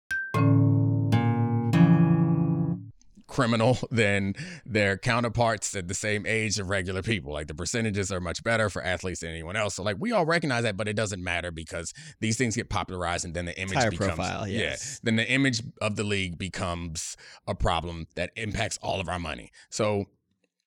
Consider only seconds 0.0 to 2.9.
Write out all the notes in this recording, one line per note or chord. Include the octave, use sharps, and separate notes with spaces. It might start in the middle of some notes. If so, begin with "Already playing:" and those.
G6
E2 A2 D3 C#4
A#2
F2 C#3 E3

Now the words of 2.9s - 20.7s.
criminal than their counterparts at the same age of regular people. Like the percentages are much better for athletes than anyone else. So like we all recognize that, but it doesn't matter because these things get popularized and then the image Higher becomes profile, yes. yeah. Then the image of the league becomes a problem that impacts all of our money. So